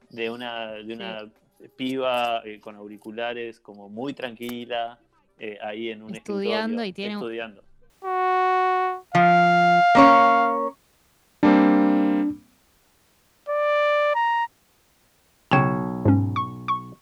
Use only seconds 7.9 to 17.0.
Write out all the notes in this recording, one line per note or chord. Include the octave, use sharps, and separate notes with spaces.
F#4
F3 F5
A#3 C#4 C#5
G3 A#3 C4 D4
D5
A#5
B1 C#3 C#5 G5 E7
G#2 C#4
C#6
C#6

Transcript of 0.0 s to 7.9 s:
de una, de una piba eh, con auriculares como muy tranquila eh, ahí en un Estudiando escritorio, y tiene un- estudiando.